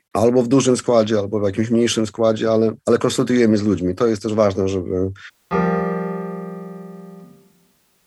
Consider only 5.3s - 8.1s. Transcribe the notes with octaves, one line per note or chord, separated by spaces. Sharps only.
F3 G3 A#4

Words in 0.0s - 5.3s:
Albo w dużym składzie, albo w jakimś mniejszym składzie, ale, ale konsultujemy z ludźmi. To jest też ważne ważne, żeby,